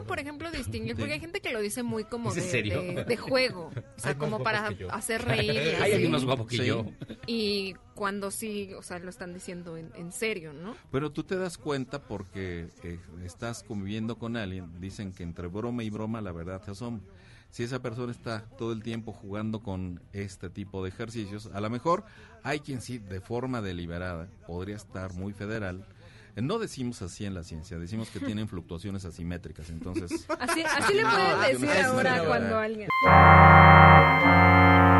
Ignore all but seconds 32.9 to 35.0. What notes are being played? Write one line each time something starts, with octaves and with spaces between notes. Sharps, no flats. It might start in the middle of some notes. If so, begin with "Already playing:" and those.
Already playing: C6
F2 D#3 F#3
F#2 F3